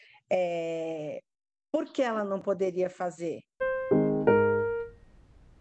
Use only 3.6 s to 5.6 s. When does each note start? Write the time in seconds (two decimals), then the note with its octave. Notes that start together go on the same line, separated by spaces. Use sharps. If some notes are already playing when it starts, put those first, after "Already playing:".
Already playing: C5
3.91 D#3 G#3 C4
4.27 G#2 A#4